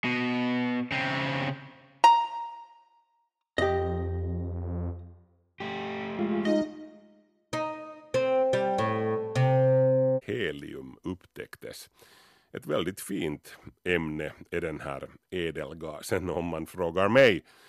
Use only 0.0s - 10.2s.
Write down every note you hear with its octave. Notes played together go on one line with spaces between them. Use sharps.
B2
C#3 C4
A#5
F2 G4 D#5
A3 G4
G#3 F4
D#4 D#5
D#4
C4
G3
A2
C3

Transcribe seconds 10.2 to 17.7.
helium upptäcktes. Ett väldigt fint ämne är den här ädelgasen om man frågar mig.